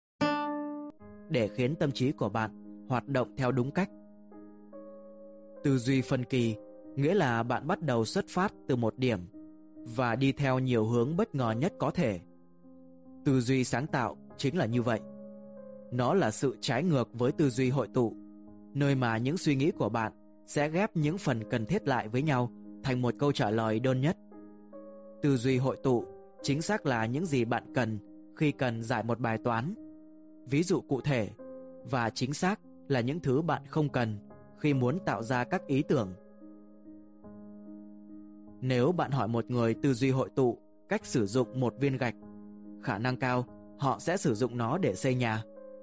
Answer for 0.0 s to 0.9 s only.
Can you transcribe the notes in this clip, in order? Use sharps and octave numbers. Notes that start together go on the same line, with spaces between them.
D4